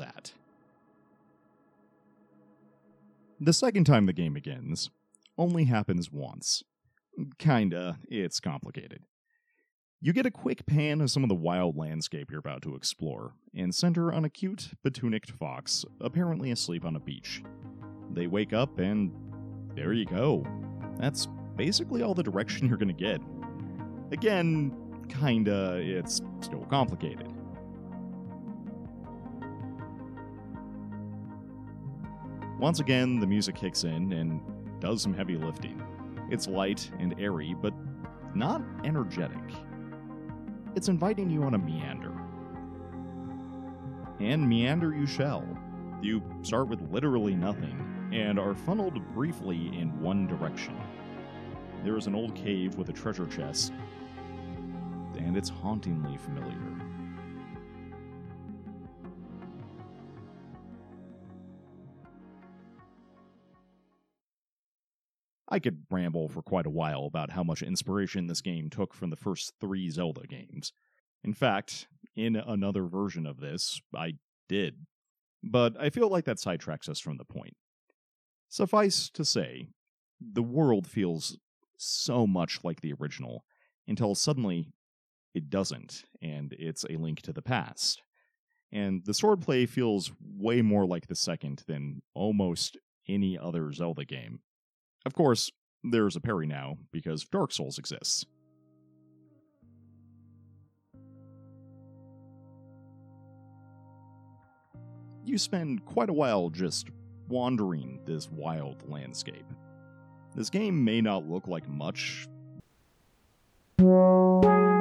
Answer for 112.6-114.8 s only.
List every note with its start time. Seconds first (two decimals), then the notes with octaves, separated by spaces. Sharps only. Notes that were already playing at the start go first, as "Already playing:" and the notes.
113.79 F#3
114.43 G#4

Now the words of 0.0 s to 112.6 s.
at. The second time the game begins only happens once. Kinda, it's complicated. You get a quick pan of some of the wild landscape you're about to explore, and center on a cute, betunicked fox, apparently asleep on a beach. They wake up, and there you go. That's basically all the direction you're gonna get. Again, kinda, it's still complicated. Once again, the music kicks in and does some heavy lifting. It's light and airy, but not energetic. It's inviting you on a meander. And meander you shall. You start with literally nothing and are funneled briefly in one direction. There is an old cave with a treasure chest, and it's hauntingly familiar. I could ramble for quite a while about how much inspiration this game took from the first three Zelda games. In fact, in another version of this, I did. But I feel like that sidetracks us from the point. Suffice to say, the world feels so much like the original until suddenly it doesn't, and it's a link to the past. And the swordplay feels way more like the second than almost any other Zelda game. Of course, there's a parry now, because Dark Souls exists. You spend quite a while just wandering this wild landscape. This game may not look like much,